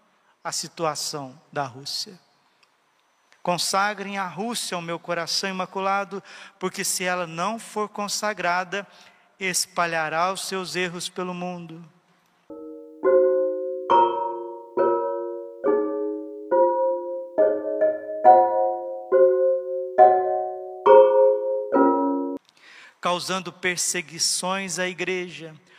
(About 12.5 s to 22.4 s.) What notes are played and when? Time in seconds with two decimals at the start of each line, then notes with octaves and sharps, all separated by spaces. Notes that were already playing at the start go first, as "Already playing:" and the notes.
Already playing: D#4 A#4 C#5
13.03 D#4 F#4 C5
13.90 F4 A#4 C#5 A#5 C#6
14.77 F4 A#4 C#5
15.64 D#4 G#4 C#5
16.51 F4 C5
17.38 D#4 G#4 C#5 D#5
17.81 D#5
18.24 F4 C5 D#5 F#5
19.12 F#4 C5
19.98 F#4 C#5 D#5 F#5
20.86 F4 G#4 C5 A#5 C#6
21.72 C#4 F4 A#4 C#5